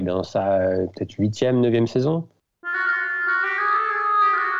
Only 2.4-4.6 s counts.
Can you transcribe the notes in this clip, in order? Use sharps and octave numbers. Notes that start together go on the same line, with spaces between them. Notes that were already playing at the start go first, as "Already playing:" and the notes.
F4
F#4
F4
F#4
G4
G#4
A4
G#4
G4
F4
F#4